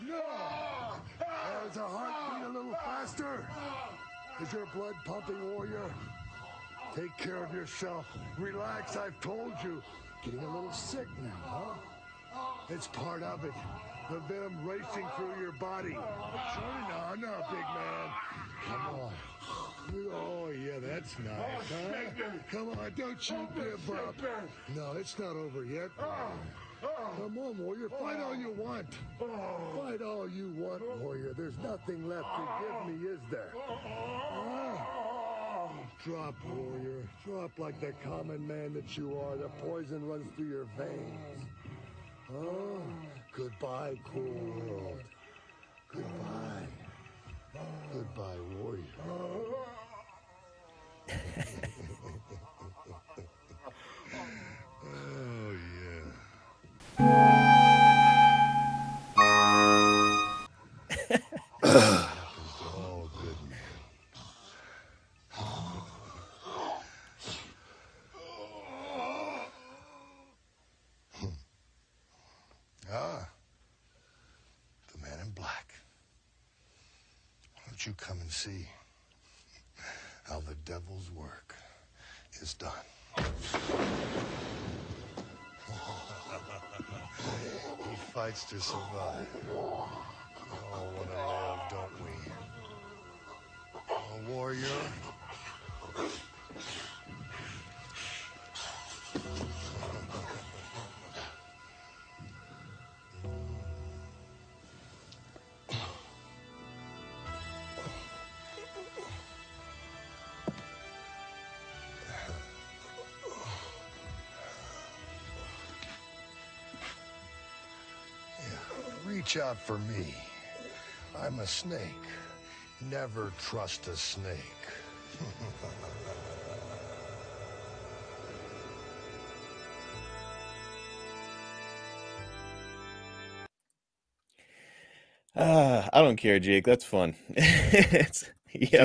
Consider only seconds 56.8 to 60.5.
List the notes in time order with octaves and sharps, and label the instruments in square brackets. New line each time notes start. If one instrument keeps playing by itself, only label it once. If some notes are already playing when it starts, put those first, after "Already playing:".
[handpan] C#3 A3 B3 [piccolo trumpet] G5 [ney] G#5
[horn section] G#2 [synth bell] C#6 A#6 [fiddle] D#6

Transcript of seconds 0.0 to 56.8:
is it? Oh. No. Oh, is the heart beat a little faster? Is your blood pumping, warrior? Take care of yourself. Relax, I've told you. Getting a little sick now, huh? It's part of it. The venom racing through your body. Sure, no, no, big man. Come on. Oh, yeah, that's nice, oh, huh? Come on, don't you oh, give up. No, it's not over yet. Oh, Come on, warrior. Fight all you want. Fight all you want, warrior. There's nothing left to give me, is there? Huh? Drop, warrior. Drop like the common man that you are. The poison runs through your veins. Oh, goodbye, cool world. Goodbye. Goodbye, warrior. oh,